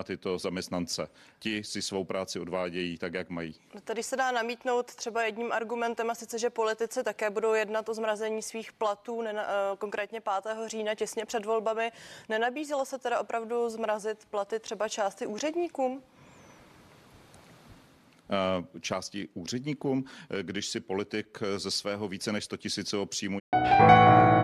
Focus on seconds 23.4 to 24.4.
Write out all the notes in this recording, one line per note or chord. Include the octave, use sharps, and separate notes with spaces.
B1 F#5
G5
A2 E3
F#5
B1